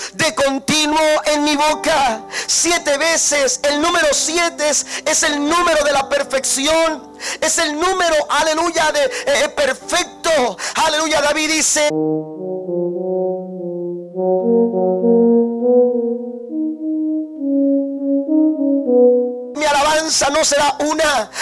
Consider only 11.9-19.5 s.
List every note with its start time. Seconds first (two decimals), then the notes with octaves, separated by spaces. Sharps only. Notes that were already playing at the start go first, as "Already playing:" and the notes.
Already playing: D#3
12.36 F#3
12.66 F3
12.95 F#3
13.54 F3
14.14 F#3
14.43 A#3
14.73 F#3
15.02 A#3
15.61 B3
15.90 A#3
16.50 D#4
16.80 D#4
17.39 C#4
17.98 C#4
18.28 D#4
18.57 C#4
18.86 B3